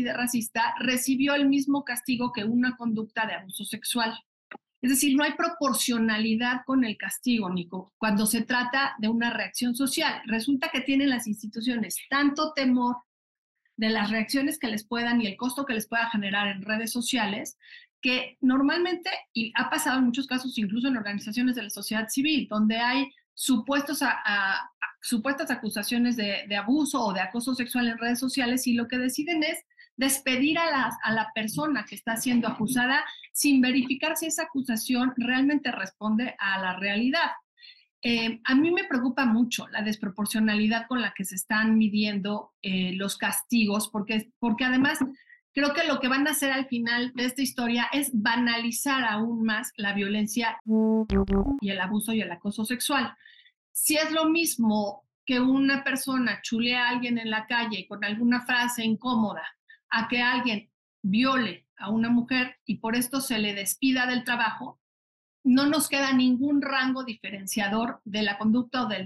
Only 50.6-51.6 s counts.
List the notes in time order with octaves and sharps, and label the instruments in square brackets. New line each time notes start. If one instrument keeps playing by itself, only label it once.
[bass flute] A3
[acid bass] B1 [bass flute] G3
[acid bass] D#1 [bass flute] G3
[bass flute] C#4